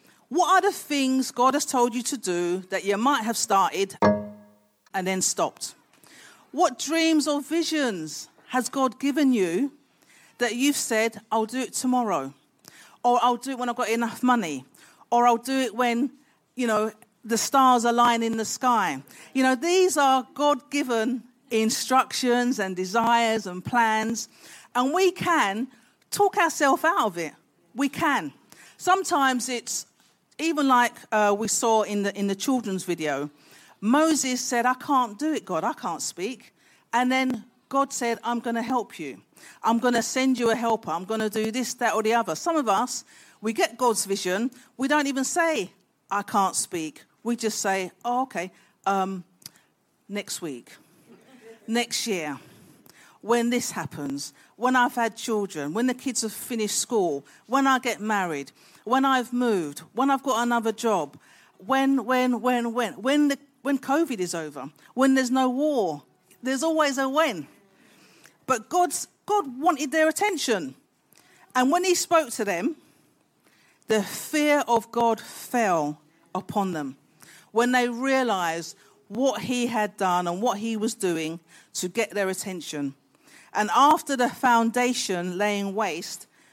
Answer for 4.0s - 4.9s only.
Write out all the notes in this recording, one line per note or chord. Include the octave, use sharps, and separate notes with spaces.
G#2 G#3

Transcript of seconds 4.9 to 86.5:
and then stopped? What dreams or visions has God given you that you've said, I'll do it tomorrow? Or I'll do it when I've got enough money? Or I'll do it when, you know, the stars align in the sky? You know, these are God given instructions and desires and plans, and we can talk ourselves out of it. We can. Sometimes it's even like uh, we saw in the, in the children's video. Moses said, I can't do it, God, I can't speak. And then God said, I'm going to help you. I'm going to send you a helper. I'm going to do this, that, or the other. Some of us, we get God's vision. We don't even say, I can't speak. We just say, oh, okay, um, next week, next year, when this happens, when I've had children, when the kids have finished school, when I get married, when I've moved, when I've got another job, when, when, when, when, when, the, when COVID is over, when there's no war. There's always a when. But God's, God wanted their attention. And when He spoke to them, the fear of God fell upon them when they realized what He had done and what He was doing to get their attention. And after the foundation laying waste